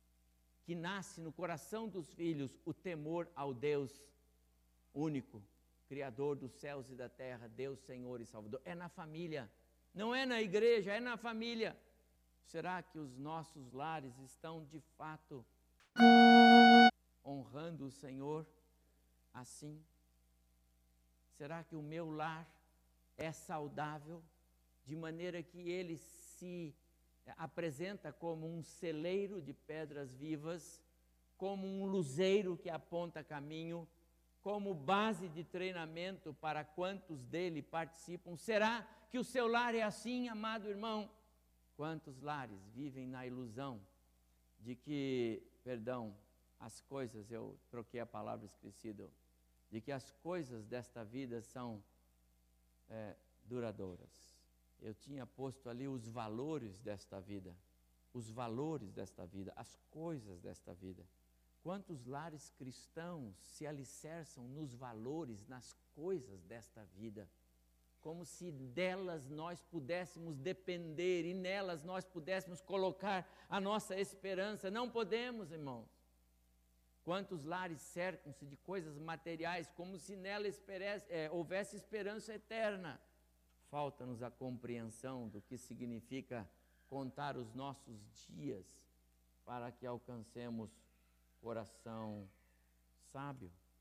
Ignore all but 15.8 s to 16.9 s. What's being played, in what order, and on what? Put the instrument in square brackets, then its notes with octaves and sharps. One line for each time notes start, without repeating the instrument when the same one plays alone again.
[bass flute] A#3 [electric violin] F#5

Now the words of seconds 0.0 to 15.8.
Que nasce no coração dos filhos o temor ao Deus único Criador dos céus e da terra, Deus, Senhor e Salvador. É na família, não é na igreja, é na família. Será que os nossos lares estão de fato